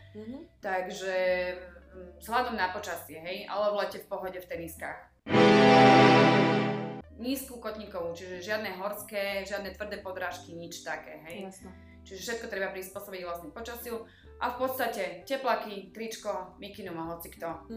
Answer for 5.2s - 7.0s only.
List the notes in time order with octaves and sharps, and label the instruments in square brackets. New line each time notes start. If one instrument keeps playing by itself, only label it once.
[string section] C3 E3 G#3 D4 E4 G4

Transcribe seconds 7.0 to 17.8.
Nízku kotníkovú, čiže žiadne horské, žiadne tvrdé podrážky, nič také, hej. Jasné. Čiže všetko treba prispôsobiť vlastne počasiu a v podstate teplaky, tričko, mikinu má hocikto, Mhm.